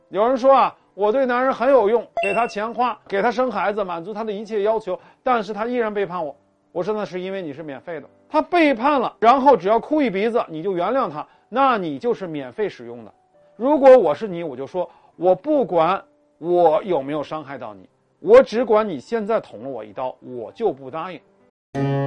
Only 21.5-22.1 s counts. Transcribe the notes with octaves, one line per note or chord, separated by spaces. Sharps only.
C#3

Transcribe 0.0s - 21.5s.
有人说啊，我对男人很有用，给他钱花，给他生孩子，满足他的一切要求，但是他依然背叛我。我说那是因为你是免费的，他背叛了，然后只要哭一鼻子你就原谅他，那你就是免费使用的。如果我是你，我就说我不管我有没有伤害到你。我只管你现在捅了我一刀，我就不答应，